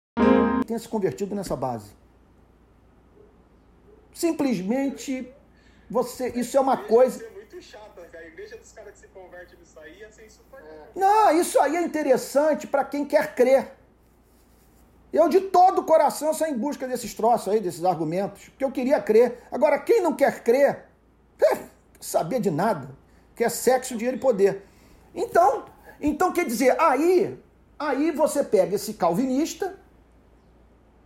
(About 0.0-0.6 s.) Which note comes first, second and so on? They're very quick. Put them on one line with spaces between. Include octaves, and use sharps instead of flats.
A#3 G#3 C4